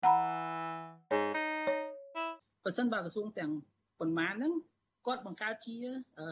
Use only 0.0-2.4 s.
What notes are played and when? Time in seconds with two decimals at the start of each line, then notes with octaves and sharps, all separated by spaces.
0.03 E3 F#5 A#5 B5
1.11 G#2 C#5
1.34 D#4
1.67 C#5
2.15 E4